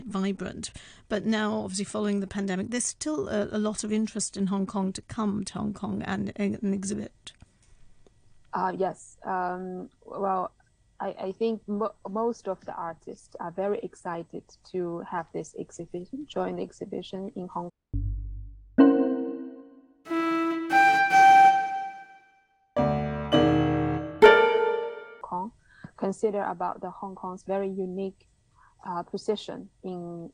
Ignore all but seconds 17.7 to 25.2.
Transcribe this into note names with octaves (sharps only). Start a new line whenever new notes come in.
G1
C4 C#4 E4 A#4 C5 F#5
E4
G5
G5
D2 D5
E1 D#3 D5 F#7
A4 A#4 D5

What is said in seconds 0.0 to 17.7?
vibrant, but now obviously following the pandemic, there's still a, a lot of interest in Hong Kong to come to Hong Kong and, and exhibit. Uh, yes. Um, well, I, I think mo- most of the artists are very excited to have this exhibition, join the exhibition in Hong